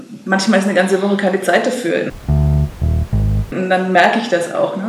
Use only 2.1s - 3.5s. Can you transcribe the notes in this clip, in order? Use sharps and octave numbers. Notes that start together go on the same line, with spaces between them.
D2
D#1
G#1